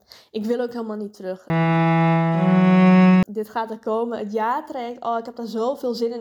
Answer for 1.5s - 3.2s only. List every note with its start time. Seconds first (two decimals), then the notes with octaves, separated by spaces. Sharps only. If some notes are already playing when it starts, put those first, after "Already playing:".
Already playing: E3
2.36 F#3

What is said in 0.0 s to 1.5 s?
ik wil ook helemaal niet terug.